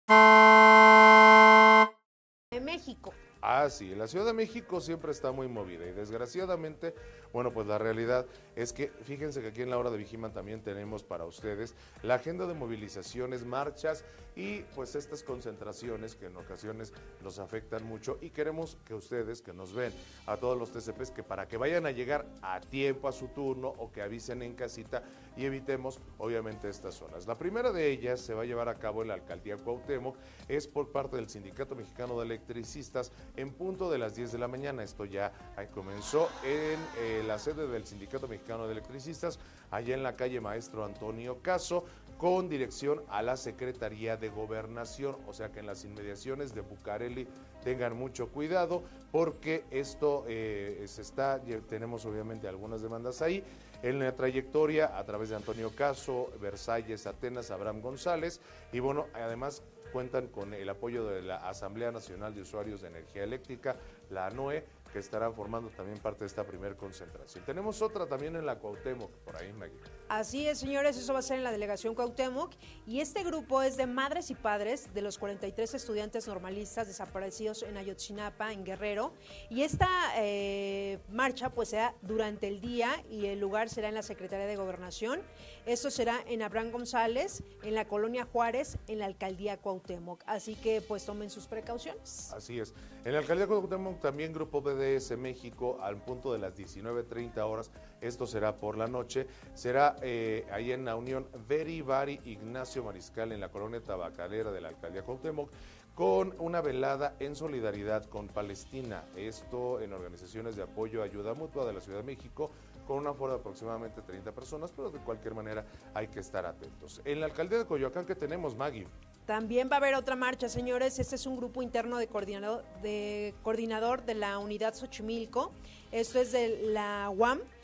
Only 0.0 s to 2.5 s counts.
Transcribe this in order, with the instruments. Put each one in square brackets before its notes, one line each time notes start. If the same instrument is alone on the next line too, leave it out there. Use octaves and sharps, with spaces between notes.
[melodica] A3 C6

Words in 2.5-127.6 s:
de México. Ah, sí, la Ciudad de México siempre está muy movida y desgraciadamente, bueno, pues la realidad es que fíjense que aquí en la hora de Vigiman también tenemos para ustedes la agenda de movilizaciones, marchas y pues estas concentraciones que en ocasiones nos afectan mucho y queremos que ustedes que nos ven, a todos los TCPs, que para que vayan a llegar a tiempo a su turno o que avisen en casita y evitemos obviamente estas zonas. La primera de ellas se va a llevar a cabo en la alcaldía Cuauhtémoc, es por parte del Sindicato Mexicano de Electricistas en punto de las 10 de la mañana. Esto ya comenzó en eh, la sede del Sindicato Mexicano de Electricistas, allá en la calle Maestro Antonio Caso, con dirección a la Secretaría de Gobernación, o sea que en las inmediaciones de Bucareli tengan mucho cuidado porque esto eh, se está, tenemos obviamente algunas demandas ahí, en la trayectoria a través de Antonio Caso, Versalles, Atenas, Abraham González y bueno, además cuentan con el apoyo de la Asamblea Nacional de Usuarios de Energía Eléctrica, la ANOE, que estarán formando también parte de esta primera concentración. Tenemos otra también en la Cuauhtémoc, por ahí, Maggie. Así es, señores, eso va a ser en la delegación Cuauhtémoc y este grupo es de madres y padres de los 43 estudiantes normalistas desaparecidos en Ayotzinapa, en Guerrero, y esta eh, marcha pues será durante el día y el lugar será en la Secretaría de Gobernación. Esto será en Abraham González, en la Colonia Juárez, en la Alcaldía Cuauhtémoc, así que pues tomen sus precauciones. Así es. En la alcaldía Cuauhtémoc también Grupo BDS México al punto de las 19.30 horas, esto será por la noche, será eh, ahí en la Unión Verivari Ignacio Mariscal en la colonia tabacalera de la alcaldía Cuauhtémoc con una velada en solidaridad con Palestina, esto en organizaciones de apoyo ayuda mutua de la Ciudad de México con un aforo de aproximadamente 30 personas, pero de cualquier manera hay que estar atentos. En la alcaldía de Coyoacán que tenemos, Maggie. También va a haber otra marcha, señores. Este es un grupo interno de coordinador de, coordinador de la unidad Xochimilco. Esto es de la UAM.